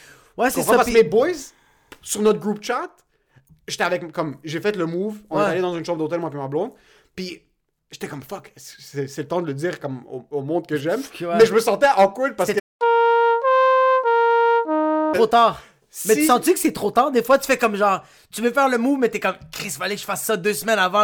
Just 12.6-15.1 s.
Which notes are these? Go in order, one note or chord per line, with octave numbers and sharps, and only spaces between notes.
A#4
C5
A#4
D#4